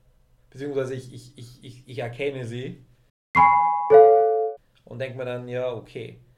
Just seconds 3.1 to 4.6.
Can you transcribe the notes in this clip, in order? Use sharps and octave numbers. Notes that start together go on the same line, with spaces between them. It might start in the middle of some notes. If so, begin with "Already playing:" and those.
G#5 B5 C#6 C7
A4 C#5 F5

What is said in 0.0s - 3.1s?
Beziehungsweise ich, ich, ich, ich, ich erkenne sie